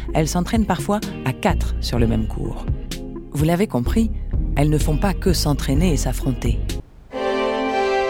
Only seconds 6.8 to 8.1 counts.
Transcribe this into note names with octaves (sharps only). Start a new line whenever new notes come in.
A3 C4 G4 D5
G4 C5 E5 G5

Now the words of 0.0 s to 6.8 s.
elles s'entraînent parfois à quatre sur le même cours. Vous l'avez compris, elles ne font pas que s'entraîner et s'affronter.